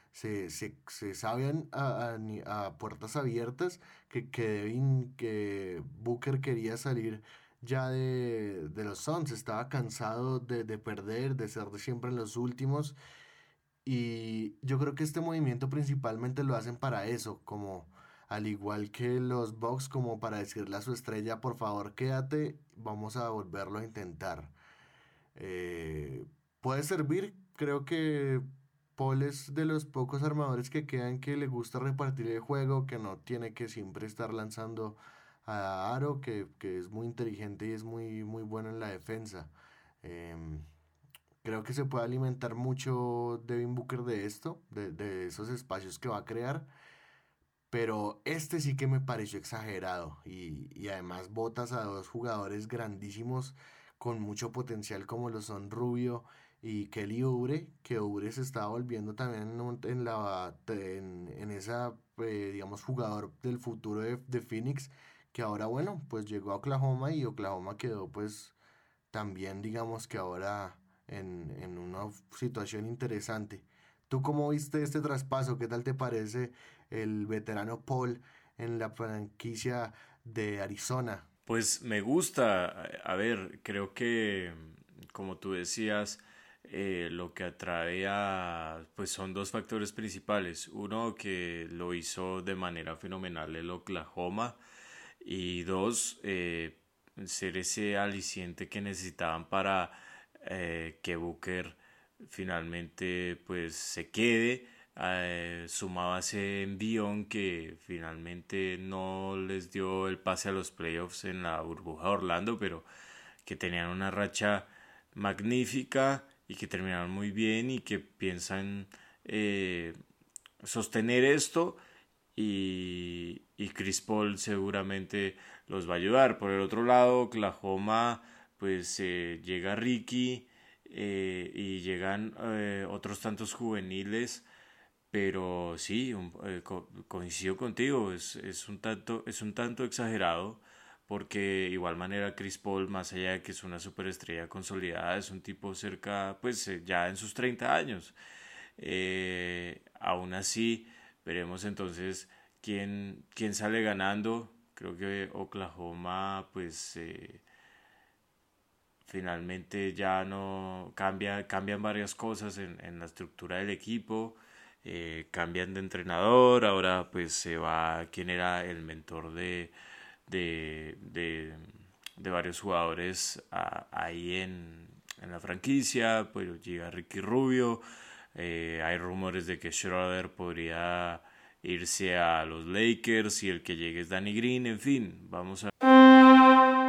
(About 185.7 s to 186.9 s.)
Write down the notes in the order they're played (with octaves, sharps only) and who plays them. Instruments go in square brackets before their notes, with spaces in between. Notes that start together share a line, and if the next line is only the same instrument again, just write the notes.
[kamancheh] C4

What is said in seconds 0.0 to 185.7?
se, se, se sabían a, a, puertas abiertas que, que Devin, que Booker quería salir ya de, de los Suns, estaba cansado de, de, perder, de ser de siempre los últimos. Y yo creo que este movimiento principalmente lo hacen para eso, como al igual que los Bucks, como para decirle a su estrella, por favor quédate, vamos a volverlo a intentar. Eh, puede servir, creo que Paul es de los pocos armadores que quedan que le gusta repartir el juego, que no tiene que siempre estar lanzando a Aro, que, es muy inteligente y es muy, muy bueno en la defensa. Em, creo que se puede alimentar mucho Devin Booker de esto, de, de, esos espacios que va a crear. Pero este sí que me pareció exagerado. Y, y además botas a dos jugadores grandísimos con mucho potencial como lo son Rubio y Kelly Oubre, que Oubre se está volviendo también en, la, en, en esa, eh, digamos, jugador del futuro de, de Phoenix, que ahora, bueno, pues llegó a Oklahoma y Oklahoma quedó pues también, digamos que ahora en, en una situación interesante. ¿Tú cómo viste este traspaso? ¿Qué tal te parece el veterano Paul en la franquicia de Arizona? Pues me gusta, a ver, creo que como tú decías, eh, lo que atrae a, pues son dos factores principales. Uno que lo hizo de manera fenomenal el Oklahoma. Y dos, eh, ser ese aliciente que necesitaban para eh, que Booker finalmente pues se quede. Sumaba ese envión que finalmente no les dio el pase a los playoffs en la burbuja Orlando, pero que tenían una racha magnífica y que terminaron muy bien y que piensan eh, sostener esto y, y Chris Paul seguramente los va a ayudar. Por el otro lado, Oklahoma pues eh, llega Ricky y llegan otros tantos juveniles pero sí, eh, coincido contigo, es, es, un tanto, es un tanto exagerado porque igual manera Chris Paul, más allá de que es una superestrella consolidada, es un tipo cerca, pues eh, ya en sus 30 años. Eh, aún así, veremos entonces quién, quién sale ganando. Creo que Oklahoma, pues finalmente ya no cambia, cambian varias cosas en, en la estructura del equipo. Eh, cambian de entrenador, ahora pues se va quien era el mentor de, de, de, varios jugadores ahí en, en, la franquicia, pues llega Ricky Rubio, eh, hay rumores de que Schroeder podría irse a los Lakers y el que llegue es Danny Green, en fin, vamos a